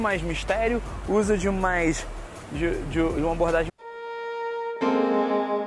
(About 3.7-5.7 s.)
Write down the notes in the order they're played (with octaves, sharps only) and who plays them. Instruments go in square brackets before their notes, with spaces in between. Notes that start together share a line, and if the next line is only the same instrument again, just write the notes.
[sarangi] A#4
[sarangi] G#3 [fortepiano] A#3 C4 A4